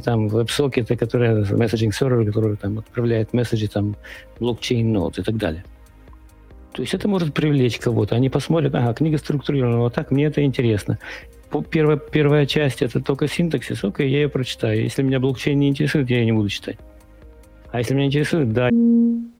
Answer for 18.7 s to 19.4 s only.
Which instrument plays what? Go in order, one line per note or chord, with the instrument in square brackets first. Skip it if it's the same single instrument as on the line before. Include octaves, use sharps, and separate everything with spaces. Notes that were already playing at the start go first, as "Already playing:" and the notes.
Already playing: [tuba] A#3